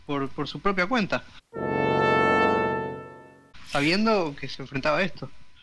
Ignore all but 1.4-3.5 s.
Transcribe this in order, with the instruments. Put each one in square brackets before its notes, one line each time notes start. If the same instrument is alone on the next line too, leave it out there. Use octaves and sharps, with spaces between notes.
[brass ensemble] F#1 C#2 B2 A4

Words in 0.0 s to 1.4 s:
por, su propia cuenta,